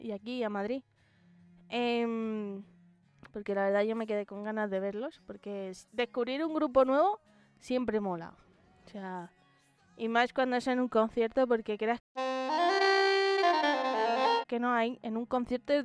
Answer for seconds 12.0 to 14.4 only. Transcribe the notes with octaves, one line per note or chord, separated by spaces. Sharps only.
C4
D#4
F4
G4
G4
G4
F4
D#4
D4
C4
C4
A3
A#3
C4
A#4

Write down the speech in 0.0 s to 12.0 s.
y aquí a Madrid. Em, porque la verdad yo me quedé con ganas de verlos, porque es- descubrir un grupo nuevo siempre mola. O sea, y más cuando es en un concierto, porque creas